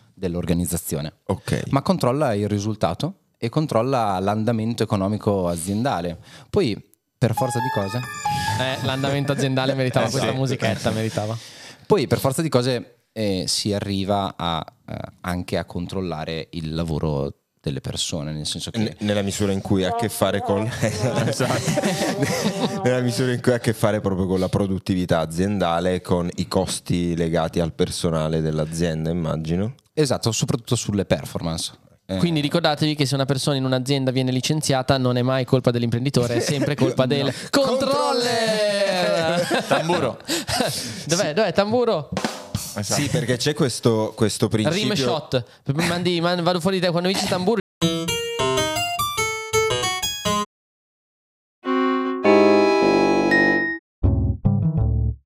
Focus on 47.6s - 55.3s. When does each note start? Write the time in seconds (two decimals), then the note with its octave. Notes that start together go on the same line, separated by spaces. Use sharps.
47.82 E3
48.08 A#4
48.39 C3
48.57 D#4
48.76 F5
48.99 D6
49.18 A4
49.53 A4
49.70 B2
49.83 F#4
50.03 G#5
50.25 G#3
51.64 C4 F#4
52.25 G#2 E4 G4 D#5 G#5
52.82 G1
53.31 A#6
54.04 C#2 F#2 A2 C3
54.45 G#2 C#3 G3
54.62 D#3 E3
54.77 C#2 A2